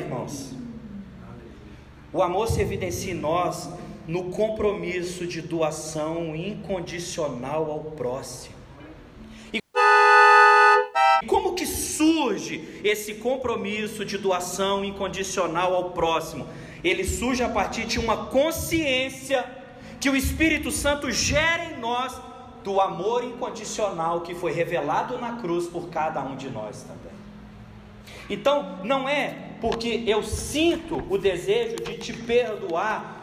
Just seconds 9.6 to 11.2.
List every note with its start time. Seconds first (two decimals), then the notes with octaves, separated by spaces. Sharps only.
9.76 G#4 B4 A5 F#6
10.95 E5 G5 A#5 E6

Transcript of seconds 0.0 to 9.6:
irmãos, o amor se evidencia em nós no compromisso de doação incondicional ao próximo. E